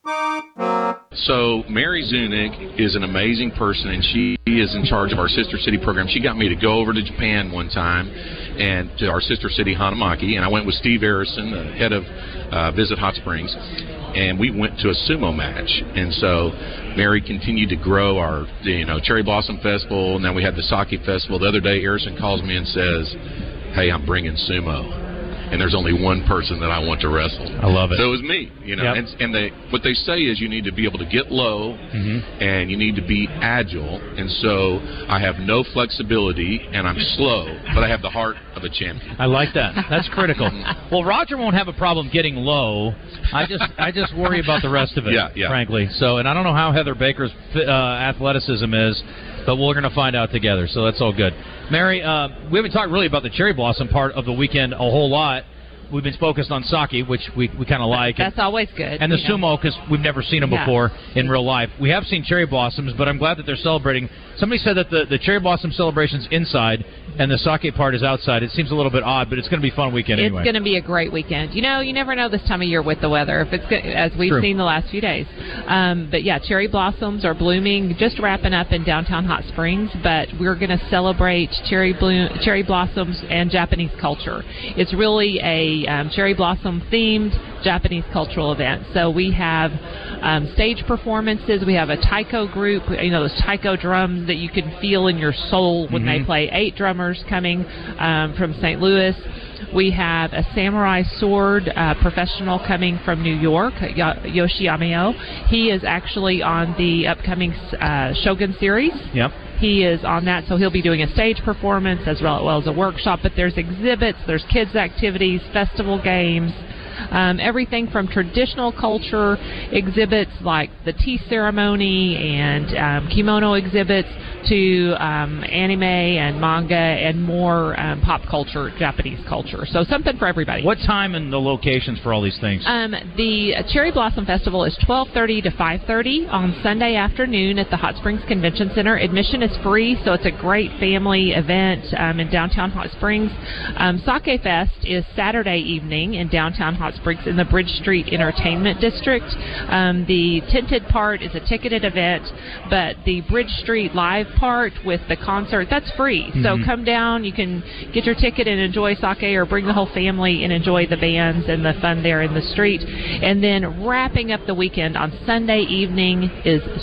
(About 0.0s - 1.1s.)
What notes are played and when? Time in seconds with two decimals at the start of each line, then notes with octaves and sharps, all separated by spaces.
0.06 D#4 D6
0.58 F#3 A#3 C4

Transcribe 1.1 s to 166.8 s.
So Mary Zunick is an amazing person, and she is in charge of our sister city program. She got me to go over to Japan one time, and to our sister city Hanamaki, and I went with Steve Arrison, the head of uh, Visit Hot Springs, and we went to a sumo match. And so Mary continued to grow our, you know, Cherry Blossom Festival. And then we had the Sake Festival. The other day, Arrison calls me and says, "Hey, I'm bringing sumo." And there's only one person that I want to wrestle. I love it. So it was me, you know. Yep. And, and they, what they say is you need to be able to get low, Mm-hmm. and you need to be agile. And so I have no flexibility, and I'm slow, but I have the heart of a champion. I like that. That's critical. well, Roger won't have a problem getting low. I just I just worry about the rest of it. Yeah, yeah. Frankly, so and I don't know how Heather Baker's uh, athleticism is, but we're going to find out together. So that's all good. Mary, uh, we haven't talked really about the cherry blossom part of the weekend a whole lot. We've been focused on sake, which we, we kind of like. That's always good. and the know. sumo because we've never seen them Yeah. before in real life. We have seen cherry blossoms, but I'm glad that they're celebrating. Somebody said that the, the cherry blossom celebration's inside and the sake part is outside. It seems a little bit odd, but it's going to be a fun weekend It's going to be a great weekend. You know, you never know this time of year with the weather, if it's go- as we've True. seen the last few days. Um, but yeah, cherry blossoms are blooming, just wrapping up in downtown Hot Springs. But we're going to celebrate cherry bloom, cherry blossoms and Japanese culture. It's really a um, cherry blossom themed Japanese cultural event. So we have um, stage performances. We have a taiko group. You know those taiko drums that you can feel in your soul when they Mhm. play. Eight drummers coming um, from St. Louis. We have a samurai sword uh, professional coming from New York, Yo- Yoshi Amao. He is actually on the upcoming uh, Shogun series. Yep. He is on that, so he'll be doing a stage performance as well, as a workshop. But there's exhibits, there's kids' activities, festival games, um, everything from traditional culture exhibits like the tea ceremony and um, kimono exhibits to um, anime and manga and more um, pop culture, Japanese culture. So something for everybody. What time and the locations for all these things? Um, the Cherry Blossom Festival is 12:30 to 5:30 on Sunday afternoon at the Hot Springs Convention Center. Admission is free, so it's a great family event um, in downtown Hot Springs. Um, Sake Fest is Saturday evening in downtown Hot Springs in the Bridge Street Entertainment District. Um, the tinted part is a ticketed event, but the Bridge Street live part with the concert that's free. So Mhm. come down, you can get your ticket and enjoy sake, or bring the whole family and enjoy the bands and the fun there in the street. And then wrapping up the weekend on Sunday evening is